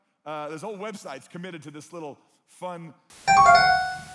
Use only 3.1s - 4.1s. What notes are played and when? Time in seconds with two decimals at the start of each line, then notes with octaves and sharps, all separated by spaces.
3.28 G5
3.37 C#6
3.46 F5
3.55 F#5